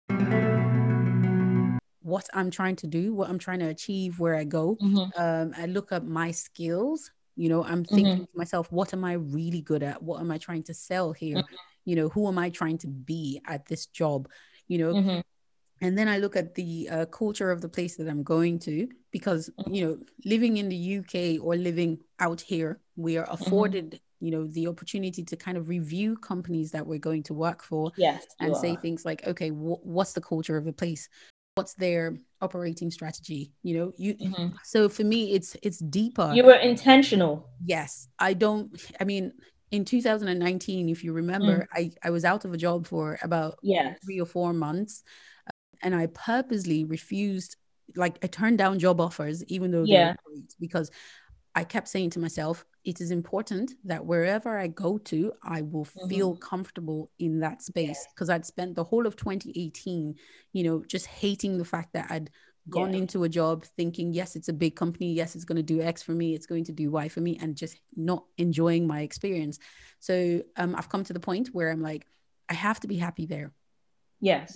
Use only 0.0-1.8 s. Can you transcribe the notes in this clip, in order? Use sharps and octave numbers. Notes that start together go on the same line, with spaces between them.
B2 G3
G3
F#3
A3
B2 A3
B2
B2
F#3
F#3
F#3
B2
B2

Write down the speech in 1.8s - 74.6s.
what I'm trying to do, what I'm trying to achieve, where I go. Mm-hmm. Um, I look at my skills. You know, I'm thinking mm-hmm. to myself, what am I really good at? What am I trying to sell here? Mm-hmm. You know, who am I trying to be at this job? You know, mm-hmm. and then I look at the uh, culture of the place that I'm going to because mm-hmm. you know, living in the UK or living out here, we are mm-hmm. afforded you know the opportunity to kind of review companies that we're going to work for yes and say things like okay wh- what's the culture of a place? What's their operating strategy? You know you mm-hmm. so for me it's it's deeper. You were intentional. Yes. I don't i mean in 2019 if you remember mm. i i was out of a job for about yeah three or four months uh, and i purposely refused like i turned down job offers even though yeah. because i kept saying to myself it is important that wherever I go to, I will mm-hmm. feel comfortable in that space because I'd spent the whole of 2018, you know, just hating the fact that I'd gone yeah. into a job thinking, yes, it's a big company. Yes, it's going to do X for me. It's going to do Y for me, and just not enjoying my experience. So um, I've come to the point where I'm like, I have to be happy there. Yes.